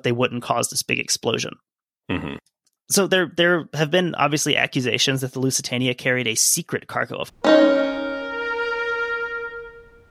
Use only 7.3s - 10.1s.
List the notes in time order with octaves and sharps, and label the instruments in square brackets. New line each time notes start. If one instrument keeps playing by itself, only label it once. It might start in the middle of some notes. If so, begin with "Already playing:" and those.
[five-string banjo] C#4 D#4 C#5 [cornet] A#4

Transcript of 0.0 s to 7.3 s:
they wouldn't cause this big explosion. Mm-hmm. So there there have been obviously accusations that the Lusitania carried a secret cargo of